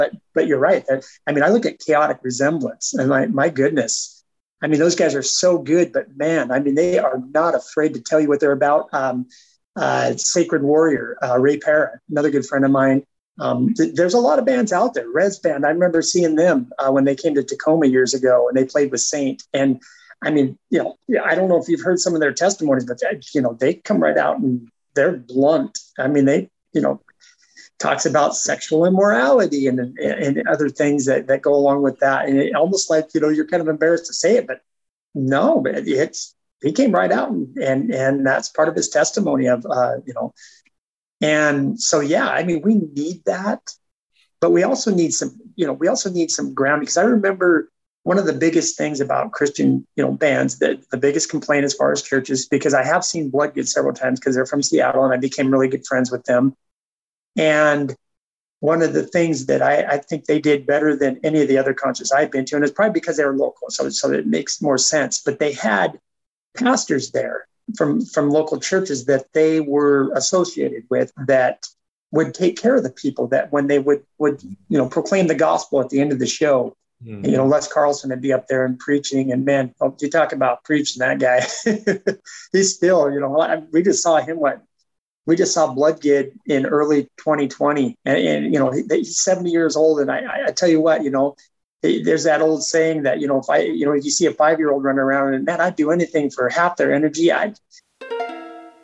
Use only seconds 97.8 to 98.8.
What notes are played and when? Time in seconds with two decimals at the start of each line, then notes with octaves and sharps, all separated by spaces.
98.01 C5
98.10 A#4
98.20 F5
98.29 E4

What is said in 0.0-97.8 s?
But but you're right. I mean, I look at Chaotic Resemblance and my my goodness. I mean, those guys are so good, but man, I mean, they are not afraid to tell you what they're about. Um, uh, Sacred Warrior, uh, Rey Parra, another good friend of mine. Um, th- there's a lot of bands out there. Rez Band, I remember seeing them uh, when they came to Tacoma years ago and they played with Saint. And I mean, you know, I don't know if you've heard some of their testimonies, but uh, you know, they come right out and they're blunt. I mean, they, you know, talks about sexual immorality and, and, and other things that, that go along with that. And it almost like, you know, you're kind of embarrassed to say it, but no, it's, he came right out and, and, and that's part of his testimony of, uh, you know, and so, yeah, I mean, we need that, but we also need some, you know, we also need some ground because I remember one of the biggest things about Christian, you know, bands that the biggest complaint as far as churches, because I have seen Bloodgood several times because they're from Seattle and I became really good friends with them. And one of the things that I, I, think they did better than any of the other concerts I've been to, and it's probably because they were local, so, so it makes more sense. But they had pastors there from from local churches that they were associated with that would take care of the people. That when they would would you know proclaim the gospel at the end of the show, mm-hmm. you know Les Carlson would be up there and preaching, and man, oh, you talk about preaching that guy. He's still, you know, we just saw him what we just saw Bloodgood in early 2020, and, and you know he's 70 years old, and I, I, tell you what, you know, there's that old saying that you know if I you know if you see a five year old running around and man I'd do anything for half their energy I